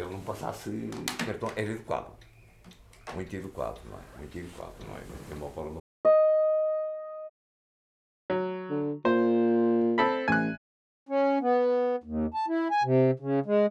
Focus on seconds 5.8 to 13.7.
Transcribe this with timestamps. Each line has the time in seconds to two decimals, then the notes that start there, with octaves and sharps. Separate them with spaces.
6.05 D#5
8.30 F#3
8.70 D3
9.05 A#2 C5
9.98 C4 A4 B5
10.28 A1 G#5 F#6
11.09 C#4
11.41 B3
12.04 D#2
12.34 A5
12.48 E4
12.71 G#5
12.84 C3
13.20 C#3
13.46 G#3